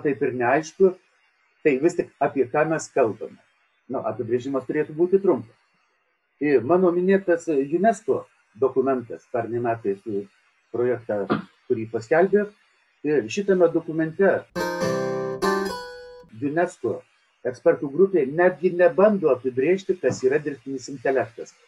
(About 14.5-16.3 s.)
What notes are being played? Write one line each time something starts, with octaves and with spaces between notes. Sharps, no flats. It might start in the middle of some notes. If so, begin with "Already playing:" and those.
F3 D#4 A#4
C3 E3 G3 C4
G3 D4 D#4 F4 F#4
B4 G#5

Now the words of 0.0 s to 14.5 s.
taip ir neaišku, tai vis tik apie ką mes kalbame. Na, apibrėžimas turėtų būti trumpas. Ir mano minėtas UNESCO dokumentas, pernai metais projektą, kurį paskelbė, ir šitame dokumente